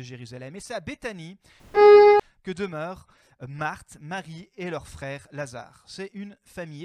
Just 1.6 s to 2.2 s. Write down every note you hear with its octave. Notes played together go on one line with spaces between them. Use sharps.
G#4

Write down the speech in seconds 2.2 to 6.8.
que demeurent Marthe, Marie et leur frère Lazare. C'est une famille.